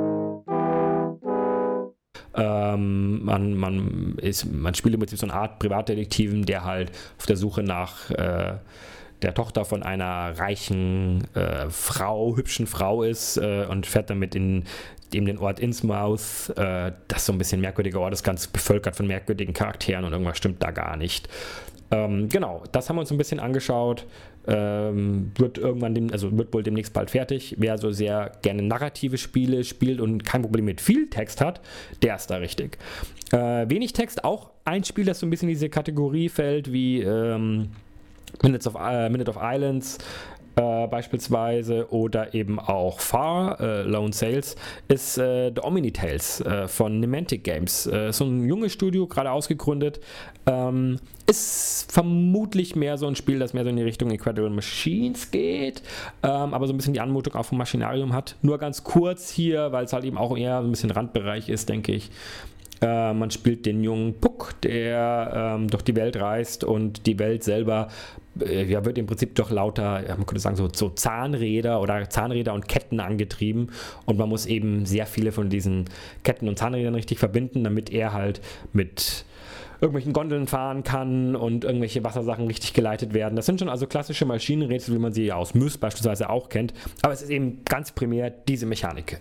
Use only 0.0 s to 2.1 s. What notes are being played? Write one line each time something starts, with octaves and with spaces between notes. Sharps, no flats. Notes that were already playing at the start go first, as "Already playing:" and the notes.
Already playing: G#2 D#3 G#3 D#4
E3 G3 B3 G4 B4
G3 B3 D#4 G#4 B4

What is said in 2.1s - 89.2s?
Ähm, man, man, ist, man spielt mit so einer Art Privatdetektiven, der halt auf der Suche nach äh, der Tochter von einer reichen äh, Frau, hübschen Frau ist äh, und fährt damit in dem den Ort Innsmouth. Äh, das ist so ein bisschen merkwürdiger Ort, ist ganz bevölkert von merkwürdigen Charakteren und irgendwas stimmt da gar nicht. Ähm, genau, das haben wir uns ein bisschen angeschaut. Ähm, wird irgendwann, dem, also wird wohl demnächst bald fertig. Wer so sehr gerne narrative Spiele spielt und kein Problem mit viel Text hat, der ist da richtig. Äh, wenig Text, auch ein Spiel, das so ein bisschen in diese Kategorie fällt, wie ähm, Minutes of, äh, Minute of Islands, äh, beispielsweise oder eben auch Far, äh, Lone Sales, ist äh, The Omni Tales äh, von Nimantic Games. Äh, so ein junges Studio, gerade ausgegründet. Ähm, ist vermutlich mehr so ein Spiel, das mehr so in die Richtung Incredible Machines geht, ähm, aber so ein bisschen die Anmutung auch vom Maschinarium hat. Nur ganz kurz hier, weil es halt eben auch eher so ein bisschen Randbereich ist, denke ich. Äh, man spielt den jungen Puck, der ähm, durch die Welt reist und die Welt selber äh, ja, wird im Prinzip durch lauter, ja, man könnte sagen, so, so, Zahnräder oder Zahnräder und Ketten angetrieben. Und man muss eben sehr viele von diesen Ketten und Zahnrädern richtig verbinden, damit er halt mit irgendwelchen Gondeln fahren kann und irgendwelche Wassersachen richtig geleitet werden. Das sind schon also klassische Maschinenrätsel, wie man sie aus Myst beispielsweise auch kennt. Aber es ist eben ganz primär diese Mechanik.